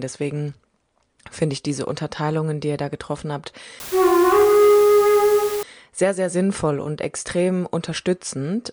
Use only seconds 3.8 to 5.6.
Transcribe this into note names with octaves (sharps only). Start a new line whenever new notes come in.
F#4
F4
F4
F#4
G#4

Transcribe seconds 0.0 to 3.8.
Deswegen finde ich diese Unterteilungen, die ihr da getroffen habt,